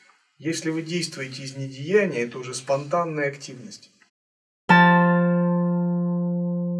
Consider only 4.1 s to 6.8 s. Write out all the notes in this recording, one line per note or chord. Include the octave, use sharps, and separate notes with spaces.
F3 A5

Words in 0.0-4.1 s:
Если вы действуете из недеяния, это уже спонтанная активность.